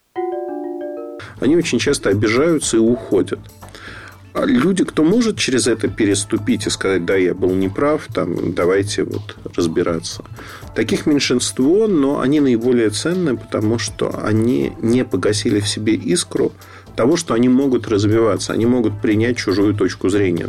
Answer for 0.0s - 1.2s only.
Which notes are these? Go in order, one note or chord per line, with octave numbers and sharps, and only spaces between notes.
F4 F#4 F#5
D5
D4
F4
D5
A#4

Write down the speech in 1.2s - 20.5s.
они очень часто обижаются и уходят. А люди, кто может через это переступить и сказать, да, я был неправ, там, давайте вот разбираться. Таких меньшинство, но они наиболее ценные, потому что они не погасили в себе искру того, что они могут развиваться, они могут принять чужую точку зрения.